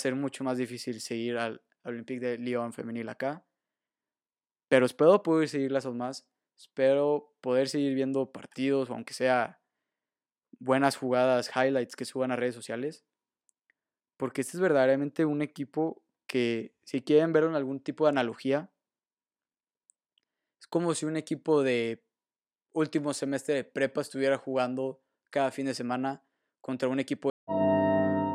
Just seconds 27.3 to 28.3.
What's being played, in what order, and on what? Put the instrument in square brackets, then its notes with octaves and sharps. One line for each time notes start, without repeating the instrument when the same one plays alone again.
[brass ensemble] G1 G2 D#3 C4 E5 A#5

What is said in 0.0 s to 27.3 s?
ser mucho más difícil seguir al, Olympique de Lyon femenil acá. Pero espero poder seguirlas aún más. Espero poder seguir viendo partidos, aunque sea buenas jugadas, highlights que suban a redes sociales. Porque este es verdaderamente un equipo que, si quieren ver algún tipo de analogía, es como si un equipo de último semestre de prepa estuviera jugando cada fin de semana contra un equipo